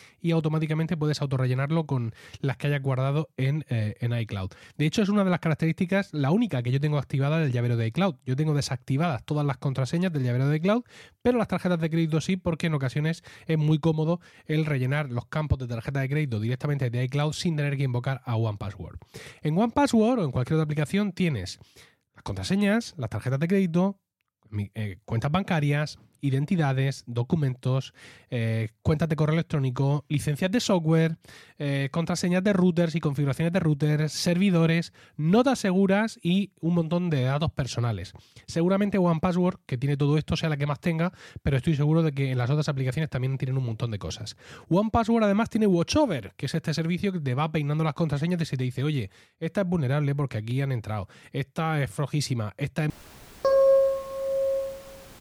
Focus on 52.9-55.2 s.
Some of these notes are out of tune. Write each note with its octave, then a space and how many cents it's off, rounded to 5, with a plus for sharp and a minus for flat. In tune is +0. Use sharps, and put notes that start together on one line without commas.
C#5 -40